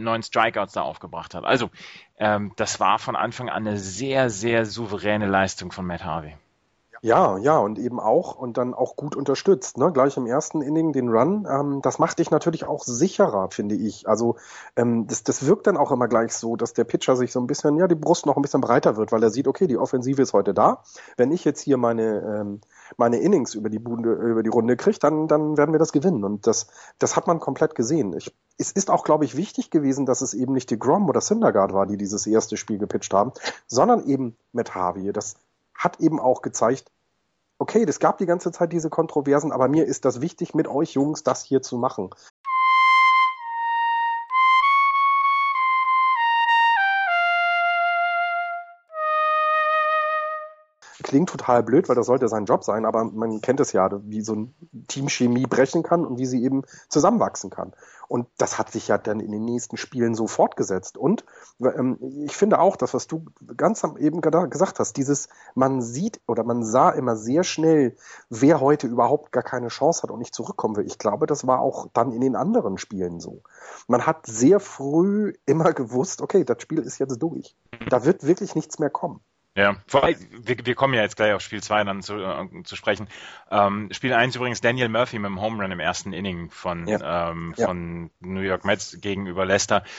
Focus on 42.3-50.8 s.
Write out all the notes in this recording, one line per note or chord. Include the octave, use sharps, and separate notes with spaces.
C6
A#5
C6
C#6
C#6
C#6
C6
C6
A#5
A#5
G5
F5
D#5